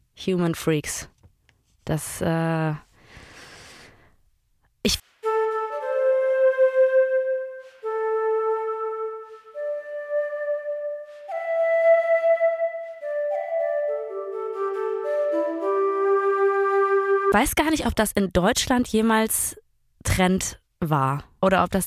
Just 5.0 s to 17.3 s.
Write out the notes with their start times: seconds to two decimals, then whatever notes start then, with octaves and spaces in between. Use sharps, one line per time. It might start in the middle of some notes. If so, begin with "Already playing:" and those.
5.24 A4
5.51 A4
5.71 D5
5.81 C5
7.83 A4
9.55 D5
11.28 G5
11.32 E5
13.01 D5
13.30 G5
13.35 E5
13.59 D5
13.88 A4
14.09 G4
14.32 A4
14.53 G4
14.74 A4
15.04 D5
15.32 E4
15.61 G4